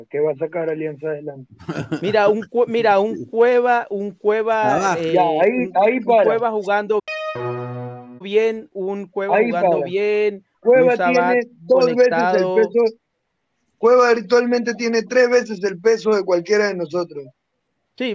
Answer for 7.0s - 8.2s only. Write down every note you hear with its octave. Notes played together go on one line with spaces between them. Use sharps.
D#5
B2